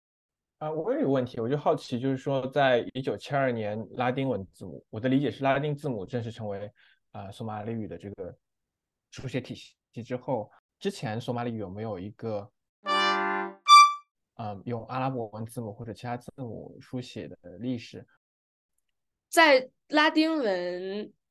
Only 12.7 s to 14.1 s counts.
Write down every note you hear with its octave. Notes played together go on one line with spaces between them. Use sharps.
G3 D4 F4 D5
D6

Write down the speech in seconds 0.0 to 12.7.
啊，我有个问题，我就好奇，就是说，在一九七二年拉丁文字母，我的理解是拉丁字母正式成为啊索马里语的这个书写体系之后，之前索马里语有没有一个？